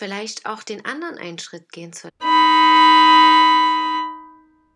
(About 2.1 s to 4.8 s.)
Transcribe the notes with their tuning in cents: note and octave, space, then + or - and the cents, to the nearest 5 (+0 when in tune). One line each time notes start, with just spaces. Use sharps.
D#4 +10 B5 +10